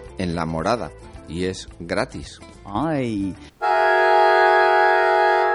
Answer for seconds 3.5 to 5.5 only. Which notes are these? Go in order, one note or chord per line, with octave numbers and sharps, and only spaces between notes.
F#4 G#4 A#4 E5 F5 G#5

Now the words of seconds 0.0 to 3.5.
En La Morada. Y es gratis. Ay,